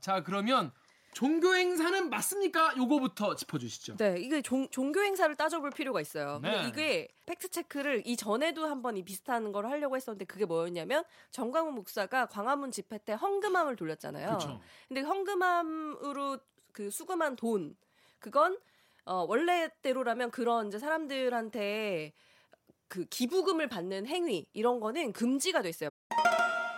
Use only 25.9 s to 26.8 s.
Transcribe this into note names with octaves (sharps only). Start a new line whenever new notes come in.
A#5
D#5
F5
E5
F5